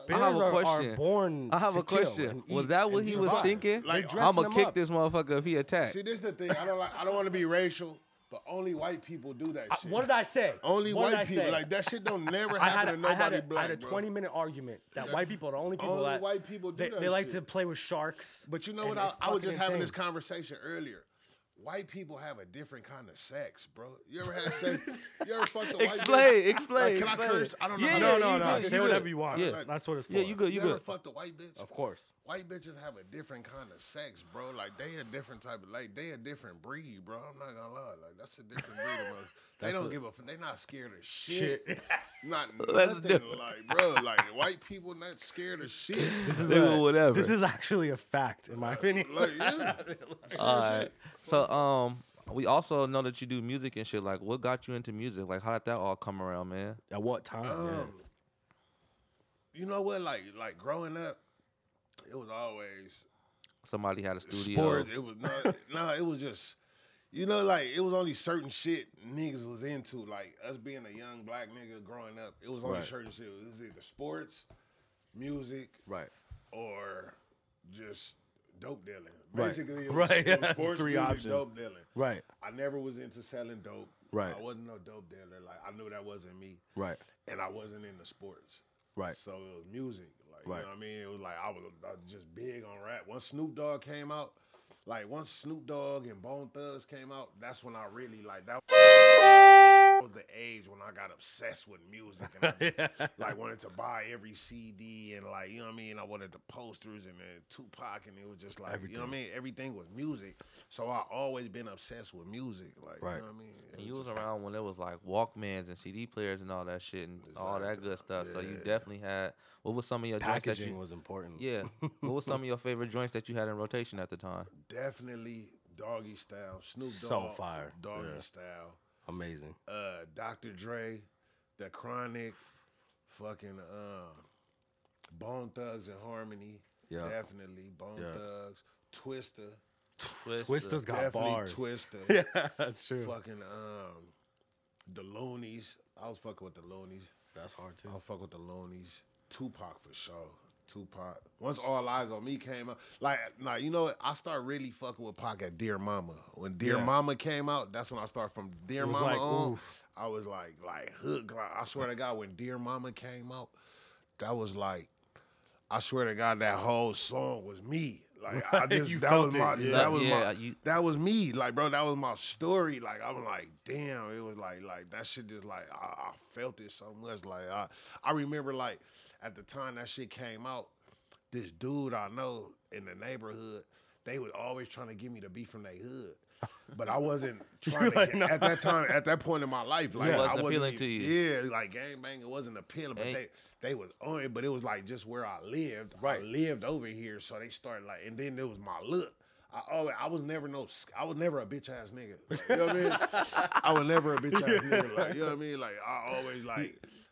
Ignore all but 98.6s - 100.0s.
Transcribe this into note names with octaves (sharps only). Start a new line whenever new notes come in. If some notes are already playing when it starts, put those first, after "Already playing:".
C5 D#5
G4